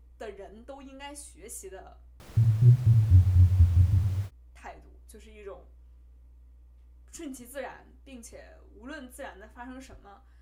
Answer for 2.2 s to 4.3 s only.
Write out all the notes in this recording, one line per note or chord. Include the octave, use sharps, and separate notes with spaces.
A2
B2
A2
F#2
F#2
E2
F#2
G2